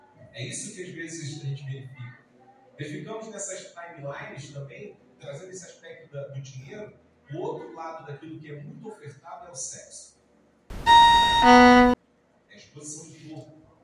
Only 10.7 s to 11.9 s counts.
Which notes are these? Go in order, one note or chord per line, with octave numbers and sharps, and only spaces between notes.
A#5
B3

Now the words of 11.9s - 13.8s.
É a exposição de corpo